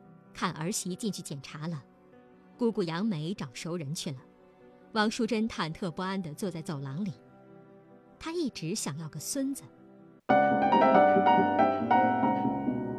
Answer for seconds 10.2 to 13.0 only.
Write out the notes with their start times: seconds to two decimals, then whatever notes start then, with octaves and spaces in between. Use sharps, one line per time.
10.29 C#2 D5 F#5
10.51 C#2
10.62 G5
10.72 G3 A#5
10.81 E5 G5
10.94 G2 D5 F#5
11.16 G2
11.26 F#5 A#5
11.38 G2
11.59 G3 E5 G5
11.80 A#2
11.91 F#5 A#5
12.02 A#2
12.22 C#2 F#5 A#5
12.44 C#2
12.66 B2